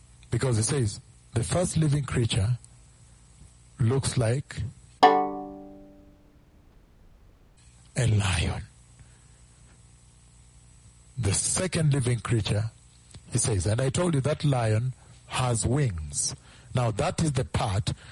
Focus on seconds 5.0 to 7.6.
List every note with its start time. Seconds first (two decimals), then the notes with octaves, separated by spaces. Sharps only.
5.03 D3 G3 F#4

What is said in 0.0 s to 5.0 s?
because it says the first living creature looks like